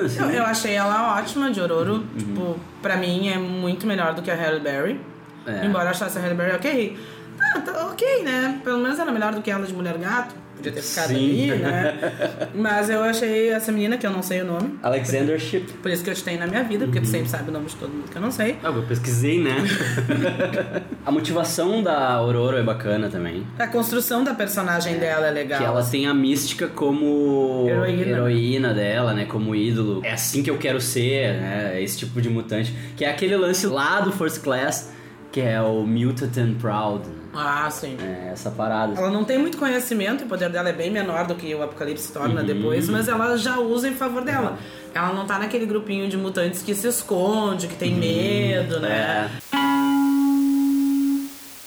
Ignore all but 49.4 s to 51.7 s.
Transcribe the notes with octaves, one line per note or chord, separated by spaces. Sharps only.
C#4 B5